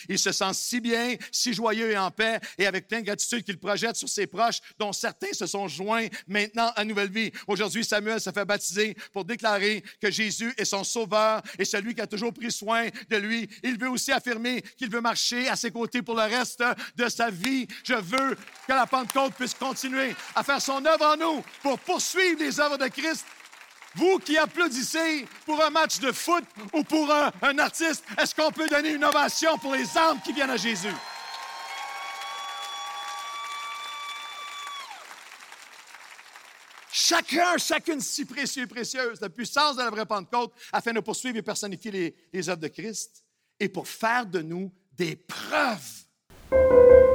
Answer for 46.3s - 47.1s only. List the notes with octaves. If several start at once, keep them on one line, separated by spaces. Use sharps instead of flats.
C5
B4
C5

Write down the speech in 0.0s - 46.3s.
Il se sent si bien, si joyeux et en paix et avec plein de gratitude qu'il projette sur ses proches dont certains se sont joints maintenant à Nouvelle Vie. Aujourd'hui, Samuel se fait baptiser pour déclarer que Jésus est son sauveur et celui qui a toujours pris soin de lui. Il veut aussi affirmer qu'il veut marcher à ses côtés pour le reste de sa vie. Je veux que la Pentecôte puisse continuer à faire son œuvre en nous pour poursuivre les œuvres de Christ vous qui applaudissez pour un match de foot ou pour un, artiste, est-ce qu'on peut donner une ovation pour les âmes qui viennent à Jésus? Chacun, chacune si précieux et précieuse, la puissance de la vraie Pentecôte, afin de poursuivre et personnifier les, œuvres de Christ et pour faire de nous des preuves